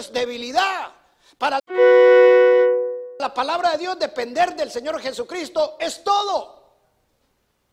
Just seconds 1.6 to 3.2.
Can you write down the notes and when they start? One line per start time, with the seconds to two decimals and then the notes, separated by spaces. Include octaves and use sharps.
1.72 F#4 B4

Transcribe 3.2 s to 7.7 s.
la palabra de Dios, depender del Señor Jesucristo es todo.